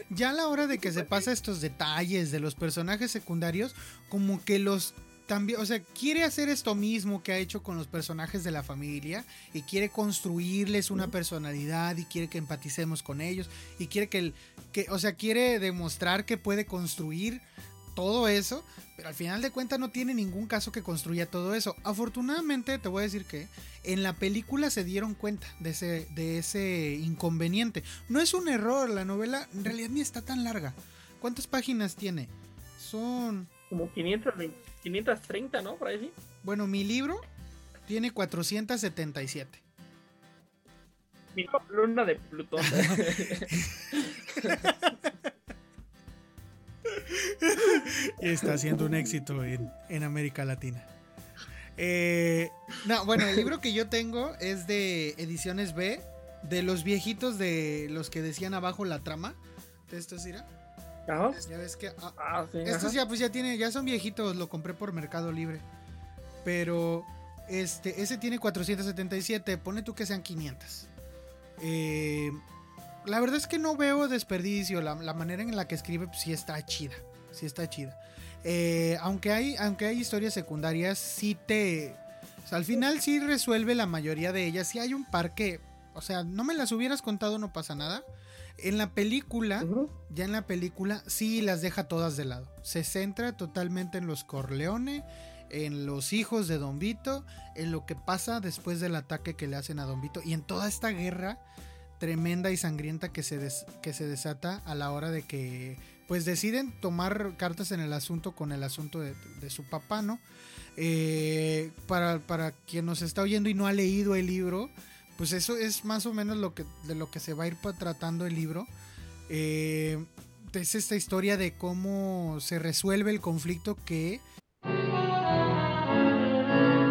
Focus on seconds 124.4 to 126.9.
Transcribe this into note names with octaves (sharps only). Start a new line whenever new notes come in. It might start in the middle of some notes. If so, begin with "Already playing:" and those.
C3 D#3 F#3 A3 G4
F#4
E2 B2 F#3 E4
D#4
A2 F3 A3 C#4
C4
C3 E3 A3 C#4